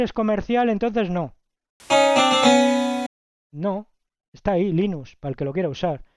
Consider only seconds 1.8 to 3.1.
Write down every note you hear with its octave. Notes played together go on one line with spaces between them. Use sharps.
C#4 D#4
C4 D4
C4
B3 C#4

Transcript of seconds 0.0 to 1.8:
es comercial, entonces no.